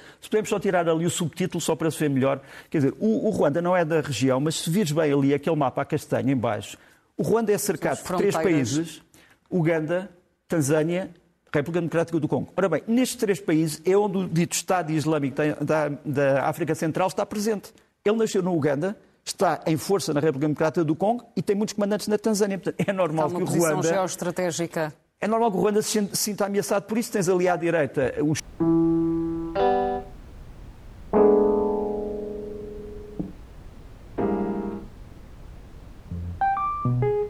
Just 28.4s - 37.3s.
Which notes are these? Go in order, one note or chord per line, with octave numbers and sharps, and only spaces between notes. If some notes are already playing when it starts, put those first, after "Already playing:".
E3
G3 B3
G#3 A3 B3 D4 G#4
A#1 G3 G#3 A#3 E4 G4
F2
G5
D6
B2
G#4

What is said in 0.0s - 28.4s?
Se podemos só tirar ali o subtítulo só para se ver melhor. Quer dizer, o, o Ruanda não é da região, mas se vires bem ali aquele mapa a castanho em baixo, o Ruanda é cercado por três países: Uganda, Tanzânia, República Democrática do Congo. Ora bem, nestes três países é onde o dito Estado Islâmico da, da África Central está presente. Ele nasceu no Uganda, está em força na República Democrática do Congo e tem muitos comandantes na Tanzânia. Portanto, é normal que o Ruanda... geoestratégica. É normal que o Ruanda se sinta ameaçado, por isso tens ali à direita os